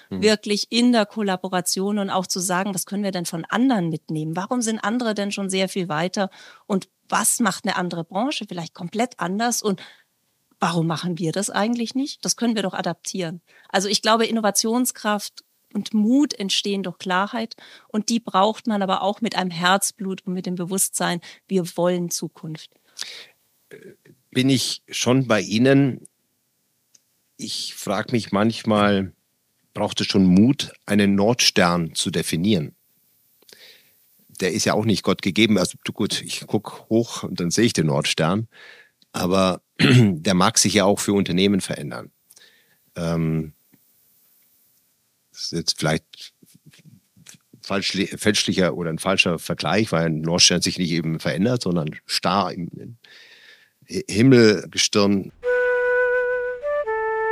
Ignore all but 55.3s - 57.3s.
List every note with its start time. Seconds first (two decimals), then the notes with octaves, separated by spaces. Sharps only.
55.44 B4
56.62 D5
56.86 A4